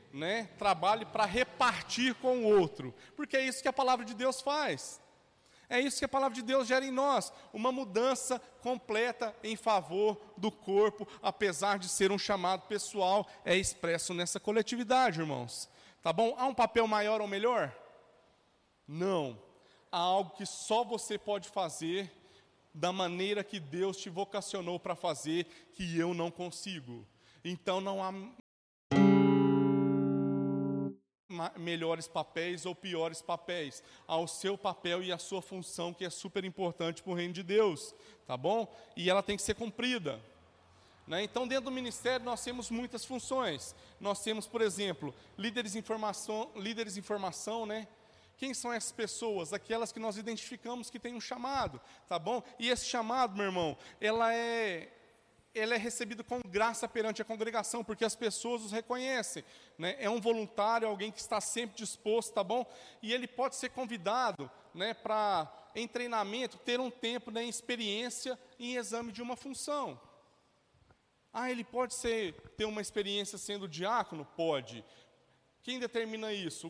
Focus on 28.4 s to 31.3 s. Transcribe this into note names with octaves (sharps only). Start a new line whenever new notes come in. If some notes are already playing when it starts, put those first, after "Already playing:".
C#3 G3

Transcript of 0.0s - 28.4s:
né, trabalhe para repartir com o outro. Porque é isso que a palavra de Deus faz. É isso que a palavra de Deus gera em nós, uma mudança completa em favor do corpo, apesar de ser um chamado pessoal, é expresso nessa coletividade, irmãos. Tá bom? Há um papel maior ou melhor? Não. Há algo que só você pode fazer da maneira que Deus te vocacionou para fazer, que eu não consigo. Então não há